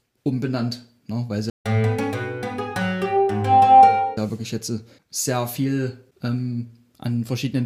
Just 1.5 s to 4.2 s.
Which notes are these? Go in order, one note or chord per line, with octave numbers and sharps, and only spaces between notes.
A2
B3
C#4
B2
B3
G#4
F#3
G4
G#2
C4
C4
A#4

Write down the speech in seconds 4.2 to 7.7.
ja wirklich jetzt äh, sehr viel ähm, an verschiedenen